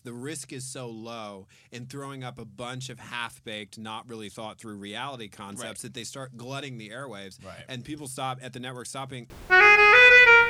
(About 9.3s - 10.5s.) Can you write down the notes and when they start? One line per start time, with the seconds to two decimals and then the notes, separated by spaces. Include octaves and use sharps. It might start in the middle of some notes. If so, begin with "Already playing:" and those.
9.51 F#4
9.61 G#4
9.77 G#4
9.93 B4
10.10 B4
10.26 A#4